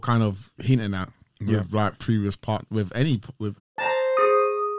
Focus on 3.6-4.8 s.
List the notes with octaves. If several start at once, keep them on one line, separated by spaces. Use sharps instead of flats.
C5 A5 A#5
G#4 D#6 A#6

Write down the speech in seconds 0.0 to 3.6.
kind of hinting at Yeah. with like previous part with any with